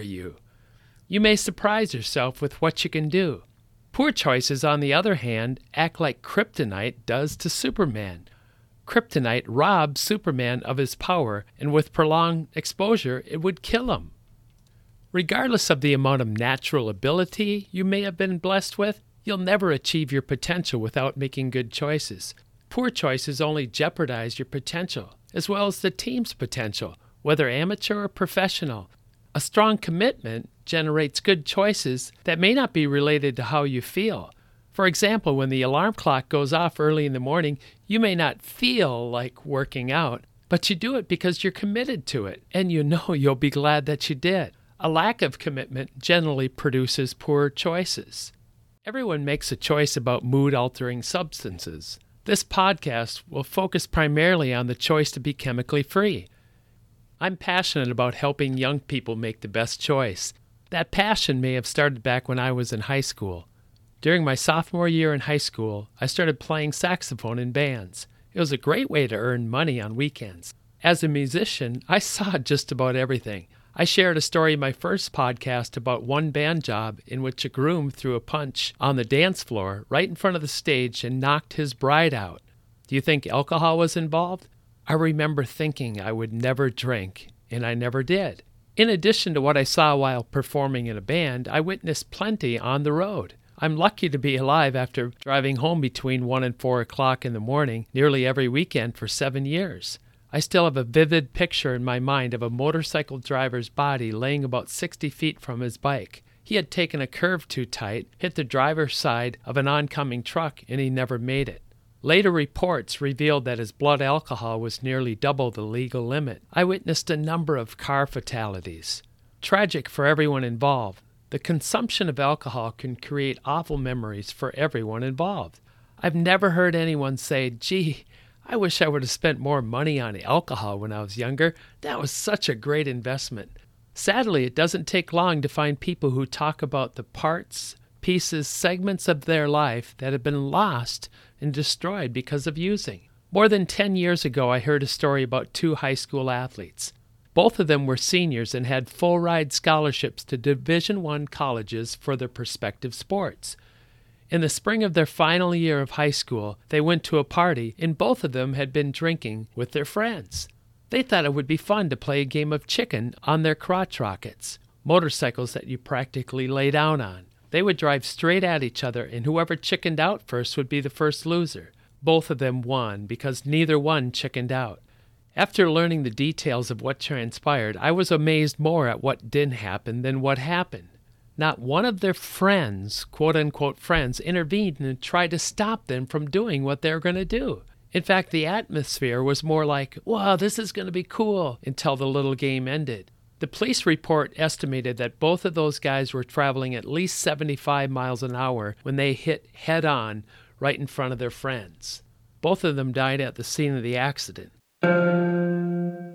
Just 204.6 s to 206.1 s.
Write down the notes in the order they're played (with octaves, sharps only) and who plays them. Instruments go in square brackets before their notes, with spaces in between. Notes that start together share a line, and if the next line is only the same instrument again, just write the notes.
[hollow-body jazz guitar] F3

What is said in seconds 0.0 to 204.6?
you. You may surprise yourself with what you can do. Poor choices, on the other hand, act like kryptonite does to Superman. Kryptonite robs Superman of his power, and with prolonged exposure, it would kill him. Regardless of the amount of natural ability you may have been blessed with, you'll never achieve your potential without making good choices. Poor choices only jeopardize your potential, as well as the team's potential, whether amateur or professional. A strong commitment generates good choices that may not be related to how you feel. For example, when the alarm clock goes off early in the morning, you may not feel like working out, but you do it because you're committed to it, and you know you'll be glad that you did. A lack of commitment generally produces poor choices. Everyone makes a choice about mood altering substances. This podcast will focus primarily on the choice to be chemically free. I'm passionate about helping young people make the best choice. That passion may have started back when I was in high school. During my sophomore year in high school, I started playing saxophone in bands. It was a great way to earn money on weekends. As a musician, I saw just about everything. I shared a story in my first podcast about one band job in which a groom threw a punch on the dance floor right in front of the stage and knocked his bride out. Do you think alcohol was involved? I remember thinking I would never drink, and I never did. In addition to what I saw while performing in a band, I witnessed plenty on the road. I'm lucky to be alive after driving home between 1 and 4 o'clock in the morning nearly every weekend for seven years. I still have a vivid picture in my mind of a motorcycle driver's body laying about 60 feet from his bike. He had taken a curve too tight, hit the driver's side of an oncoming truck, and he never made it. Later reports revealed that his blood alcohol was nearly double the legal limit. I witnessed a number of car fatalities. Tragic for everyone involved. The consumption of alcohol can create awful memories for everyone involved. I've never heard anyone say, gee, I wish I would have spent more money on alcohol when I was younger. That was such a great investment. Sadly, it doesn't take long to find people who talk about the parts, pieces, segments of their life that have been lost and destroyed because of using. More than 10 years ago, I heard a story about two high school athletes. Both of them were seniors and had full ride scholarships to Division I colleges for their prospective sports. In the spring of their final year of high school, they went to a party, and both of them had been drinking with their friends. They thought it would be fun to play a game of chicken on their crotch rockets, motorcycles that you practically lay down on. They would drive straight at each other, and whoever chickened out first would be the first loser. Both of them won because neither one chickened out. After learning the details of what transpired, I was amazed more at what didn't happen than what happened. Not one of their friends, quote unquote friends, intervened and tried to stop them from doing what they were going to do. In fact, the atmosphere was more like, wow, this is going to be cool, until the little game ended. The police report estimated that both of those guys were traveling at least 75 miles an hour when they hit head on right in front of their friends. Both of them died at the scene of the accident.